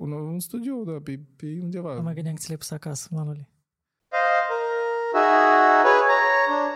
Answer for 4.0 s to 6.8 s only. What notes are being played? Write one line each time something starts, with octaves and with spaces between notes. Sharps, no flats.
C5 D#5 F5
A#4
D#4 F#4 G#4 E5
G#4 B4 C#5
C#5 A#5
D4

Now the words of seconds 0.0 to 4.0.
în, în studio, da, pe, pe undeva. Am mai gândeam că ți le-ai pus acasă, malule.